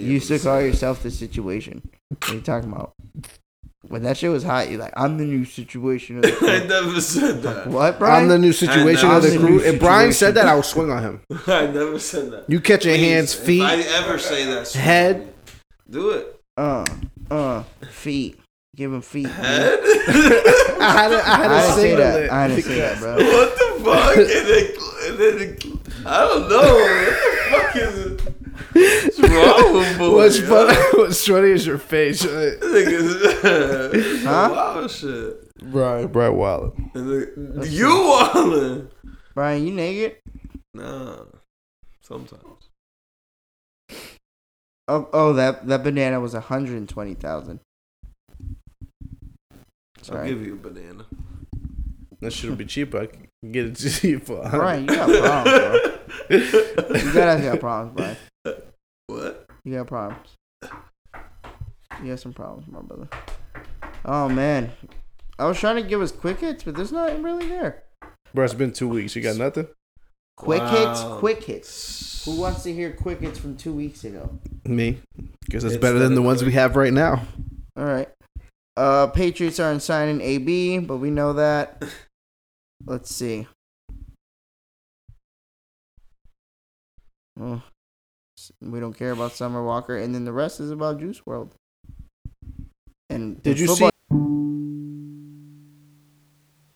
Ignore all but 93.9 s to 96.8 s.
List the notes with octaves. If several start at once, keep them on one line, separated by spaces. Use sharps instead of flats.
D3 C4 D4